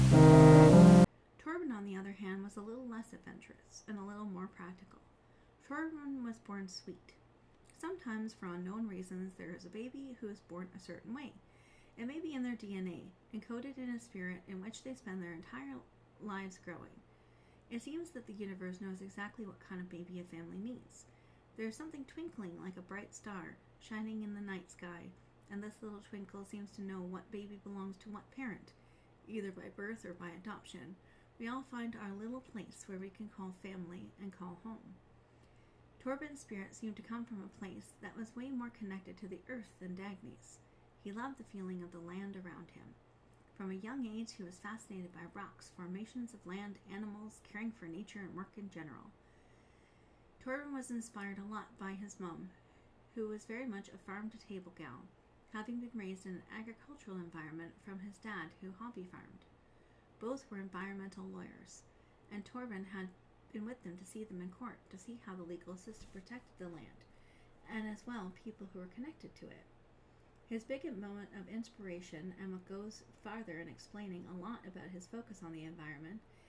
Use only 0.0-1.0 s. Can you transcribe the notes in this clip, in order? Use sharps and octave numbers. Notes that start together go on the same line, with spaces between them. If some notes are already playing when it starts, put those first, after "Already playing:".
Already playing: C2
C3 D#3
C3
D4
F3 G3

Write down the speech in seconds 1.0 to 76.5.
Torben, on the other hand, was a little less adventurous and a little more practical. Torben was born sweet. Sometimes, for unknown reasons, there is a baby who is born a certain way. It may be in their DNA, encoded in a spirit in which they spend their entire lives growing. It seems that the universe knows exactly what kind of baby a family needs. There is something twinkling like a bright star shining in the night sky, and this little twinkle seems to know what baby belongs to what parent, either by birth or by adoption. We all find our little place where we can call family and call home. Torben's spirit seemed to come from a place that was way more connected to the earth than Dagny's. He loved the feeling of the land around him. From a young age, he was fascinated by rocks, formations of land, animals, caring for nature, and work in general. Torben was inspired a lot by his mum, who was very much a farm to table gal, having been raised in an agricultural environment from his dad, who hobby farmed. Both were environmental lawyers, and Torben had been with them to see them in court, to see how the legal system protected the land, and as well people who were connected to it. His biggest moment of inspiration, and what goes farther in explaining a lot about his focus on the environment